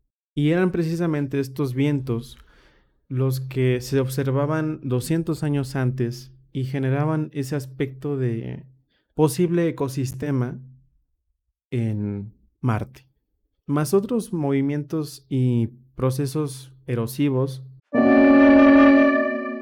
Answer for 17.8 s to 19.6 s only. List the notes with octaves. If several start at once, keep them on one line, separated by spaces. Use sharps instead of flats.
A#3 C4 C#4 F#4 D5 D#5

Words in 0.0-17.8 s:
Y eran precisamente estos vientos los que se observaban 200 años antes y generaban ese aspecto de posible ecosistema en Marte. Más otros movimientos y procesos erosivos